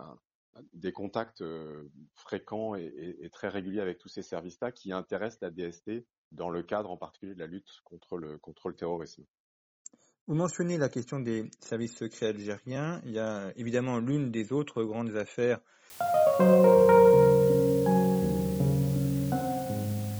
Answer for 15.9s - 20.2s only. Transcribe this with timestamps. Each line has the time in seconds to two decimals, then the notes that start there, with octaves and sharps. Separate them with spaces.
16.01 F5
16.14 D#5
16.27 C#5
16.39 F#3 C5
16.64 A#4
16.76 D#2
16.89 A#4
17.13 C#3
17.50 C#4
17.86 F#3 G#5
18.22 D#2
18.60 C#3
18.96 C#4
19.32 C4 F#5
19.70 G#2